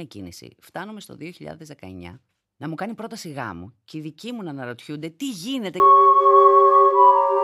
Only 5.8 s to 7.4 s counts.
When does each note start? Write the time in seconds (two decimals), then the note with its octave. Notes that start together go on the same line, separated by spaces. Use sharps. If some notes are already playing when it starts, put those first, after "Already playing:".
Already playing: G4 C#5 C#6
6.13 G4 C#5
6.93 G4 C#5 B5
7.13 A#5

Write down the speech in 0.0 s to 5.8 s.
κίνηση. Φτάνουμε στο 2019 να μου κάνει πρόταση γάμου και οι δικοί μου να αναρωτιούνται τι γίνεται